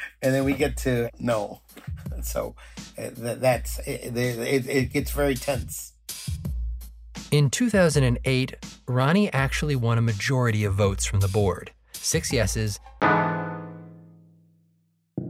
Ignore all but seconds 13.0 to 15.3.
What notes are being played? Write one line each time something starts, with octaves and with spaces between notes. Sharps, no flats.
G#2 D3 E3 B3 D4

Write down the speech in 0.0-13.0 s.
and then we get to no. So uh, that's it, it, it gets very tense. In 2008, Ronnie actually won a majority of votes from the board six yeses